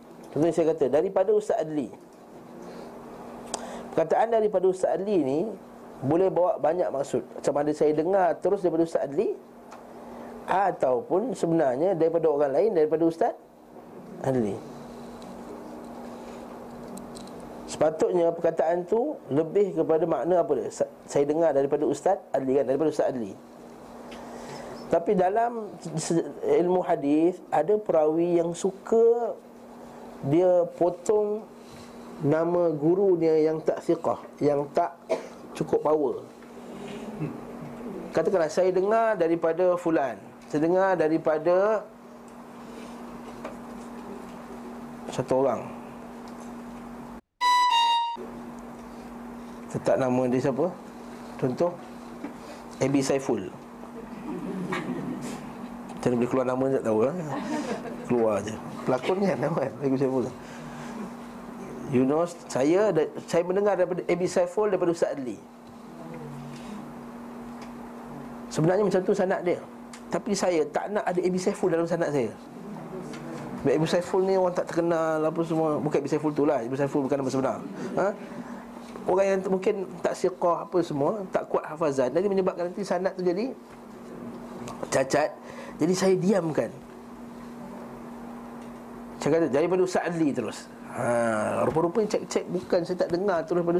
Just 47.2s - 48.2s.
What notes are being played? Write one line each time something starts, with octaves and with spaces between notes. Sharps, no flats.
B5
A#5